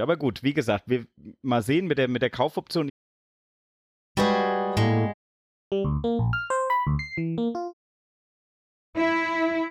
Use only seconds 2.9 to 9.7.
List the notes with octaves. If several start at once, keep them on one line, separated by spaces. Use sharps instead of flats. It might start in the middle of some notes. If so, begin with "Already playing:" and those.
G3 G#3 F#4 G#4 B4 G5
A2 G#3 A#3
G3
D2
A#3
A#1
F6
C5
B5
D2
C7
E3
A#3
F4
E4